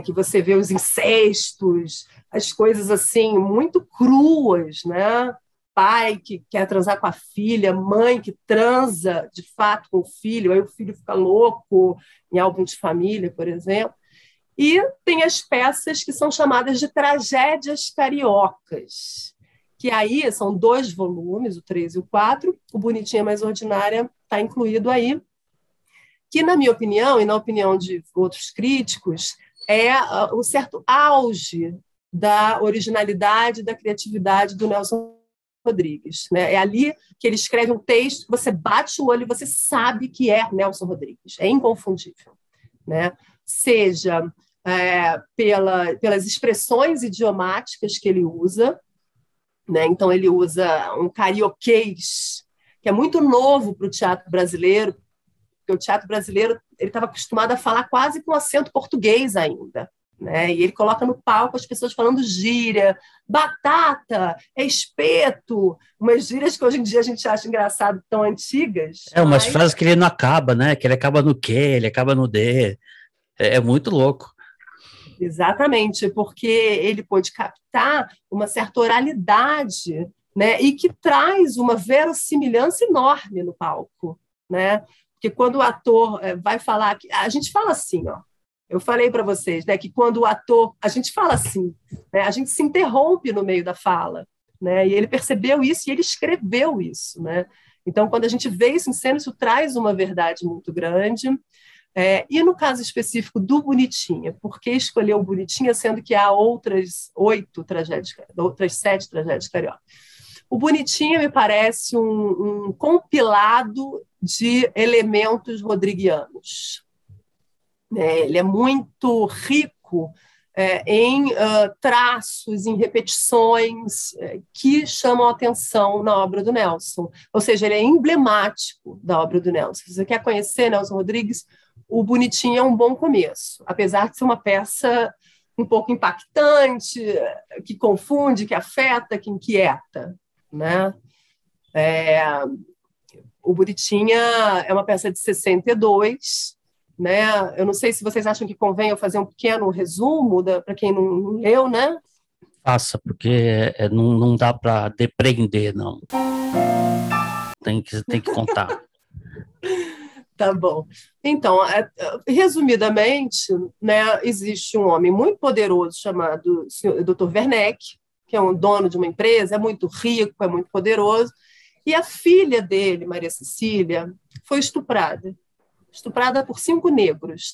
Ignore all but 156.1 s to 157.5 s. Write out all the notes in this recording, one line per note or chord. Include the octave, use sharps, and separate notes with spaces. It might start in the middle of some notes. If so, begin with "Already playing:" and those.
C4 G5 A#5
A#2 F3 E5 F5
G#5 D6 E6 A6 E7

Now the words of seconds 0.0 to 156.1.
que você vê os incestos, as coisas assim muito cruas, né? Pai que quer transar com a filha, mãe que transa de fato com o filho, aí o filho fica louco em álbum de família, por exemplo. E tem as peças que são chamadas de tragédias cariocas, que aí são dois volumes, o 3 e o 4, o Bonitinha Mais Ordinária está incluído aí, que, na minha opinião, e na opinião de outros críticos, é uh, um certo auge da originalidade, da criatividade do Nelson Rodrigues. Né? É ali que ele escreve um texto, você bate o olho e você sabe que é Nelson Rodrigues, é inconfundível. Né? Seja é, pela, pelas expressões idiomáticas que ele usa, né? então ele usa um carioquês, que é muito novo para o teatro brasileiro, porque o teatro brasileiro ele estava acostumado a falar quase com acento português ainda. Né? E ele coloca no palco as pessoas falando gíria, batata, é espeto, umas gírias que hoje em dia a gente acha engraçado, tão antigas. É, umas mas... frases que ele não acaba, né? Que ele acaba no Q, ele acaba no D. É, é muito louco. Exatamente, porque ele pôde captar uma certa oralidade, né? E que traz uma verossimilhança enorme no palco, né? Porque quando o ator eh, vai falar, a gente fala assim, ó. Eu falei para vocês, né, que quando o ator, a gente fala assim, né, a gente se interrompe no meio da fala, né? E ele percebeu isso e ele escreveu isso, né? Então, quando a gente vê isso em cena, isso traz uma verdade muito grande. É, e no caso específico do Bonitinha, por que escolheu o Bonitinha, sendo que há outras oito tragédias, outras sete tragédias cariocas? O Bonitinha me parece um, um compilado de elementos rodriguianos. É, ele é muito rico é, em uh, traços, em repetições é, que chamam a atenção na obra do Nelson. Ou seja, ele é emblemático da obra do Nelson. Se você quer conhecer Nelson Rodrigues, o Bonitinho é um bom começo, apesar de ser uma peça um pouco impactante, que confunde, que afeta, que inquieta. Né? É, o Bonitinha é uma peça de 62, né? Eu não sei se vocês acham que convém eu fazer um pequeno resumo para quem não, não, leu, né? Faça, porque é, não, não dá para depreender, não.